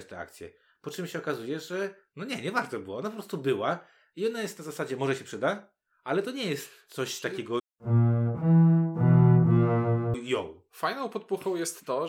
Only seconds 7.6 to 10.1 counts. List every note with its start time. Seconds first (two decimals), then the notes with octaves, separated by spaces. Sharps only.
7.83 A#2
8.38 E3
8.96 B2 E3
9.45 A#2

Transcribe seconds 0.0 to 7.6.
tę akcję. Po czym się okazuje, że no nie, nie warto było. Ona po prostu była i ona jest na zasadzie, może się przyda, ale to nie jest coś takiego